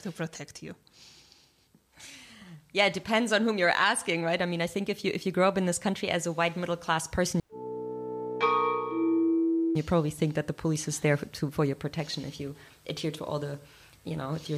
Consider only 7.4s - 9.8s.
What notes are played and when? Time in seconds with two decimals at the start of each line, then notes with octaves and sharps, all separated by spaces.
7.52 B1 A4
8.41 A#4 C#6 D#6
8.91 E4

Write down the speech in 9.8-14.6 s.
you probably think that the police is there for, to, for your protection if you adhere to all the, you know, if you're